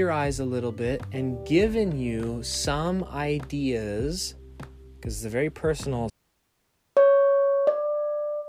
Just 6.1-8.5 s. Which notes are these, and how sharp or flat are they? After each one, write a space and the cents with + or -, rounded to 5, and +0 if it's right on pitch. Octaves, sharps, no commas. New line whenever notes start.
C#5 +5
D5 +15